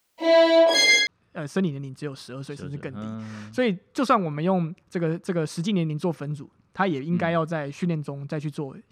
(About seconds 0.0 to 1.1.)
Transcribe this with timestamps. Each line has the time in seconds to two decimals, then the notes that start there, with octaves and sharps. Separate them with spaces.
0.24 E4
0.71 G#6 C7